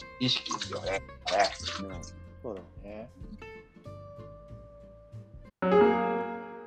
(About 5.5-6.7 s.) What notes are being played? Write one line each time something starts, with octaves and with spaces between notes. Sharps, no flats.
F#3
G#4
A#3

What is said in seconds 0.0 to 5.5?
意識ですよね。ねそうだよね。